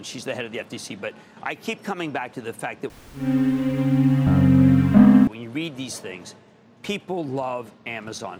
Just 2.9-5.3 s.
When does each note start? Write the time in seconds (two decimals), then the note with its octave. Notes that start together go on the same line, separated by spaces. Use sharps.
3.13 C#3 C4
4.27 F#2
4.94 G#3 B3